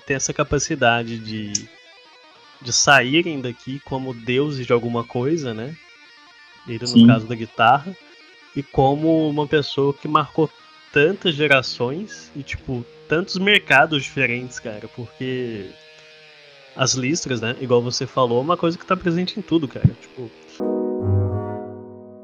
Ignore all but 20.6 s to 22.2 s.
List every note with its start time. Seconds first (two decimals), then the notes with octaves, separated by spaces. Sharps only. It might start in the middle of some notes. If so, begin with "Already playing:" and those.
Already playing: G#3 B3 D#4 F#4 A#4
21.00 G2
21.29 G#2